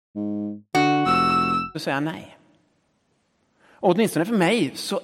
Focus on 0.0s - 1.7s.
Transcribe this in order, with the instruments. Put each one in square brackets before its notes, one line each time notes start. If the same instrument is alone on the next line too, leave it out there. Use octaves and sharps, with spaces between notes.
[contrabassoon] G#2
[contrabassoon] D3 [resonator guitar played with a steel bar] F#4
[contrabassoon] F1 [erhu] E6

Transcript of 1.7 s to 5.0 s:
att säga nej. Och åtminstone för mig så